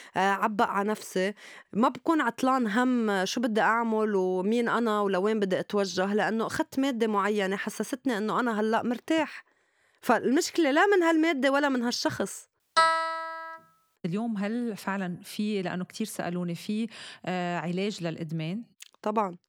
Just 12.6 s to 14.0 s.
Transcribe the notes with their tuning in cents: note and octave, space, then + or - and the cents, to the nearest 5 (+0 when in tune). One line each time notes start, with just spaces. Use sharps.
E4 -20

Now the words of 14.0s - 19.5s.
اليوم هل فعلا في لأنه كتير سألوني في علاج للإدمان؟ طبعا.